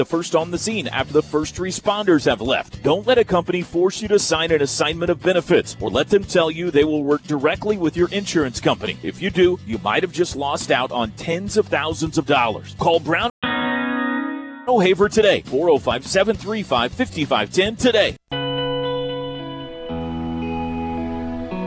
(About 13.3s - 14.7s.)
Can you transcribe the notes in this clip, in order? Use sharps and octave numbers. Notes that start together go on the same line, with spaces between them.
B3 C#4 D#4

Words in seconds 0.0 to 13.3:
first on the scene after the first responders have left. Don't let a company force you to sign an assignment of benefits or let them tell you they will work directly with your insurance company. If you do, you might have just lost out on tens of thousands of dollars. Call Brown